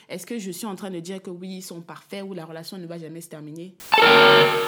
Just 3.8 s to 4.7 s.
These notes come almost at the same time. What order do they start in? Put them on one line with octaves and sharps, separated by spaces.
A5 A4 A#4 G5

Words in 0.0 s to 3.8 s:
Est-ce que je suis en train de dire que oui, ils sont parfaits ou la relation ne va jamais se terminer?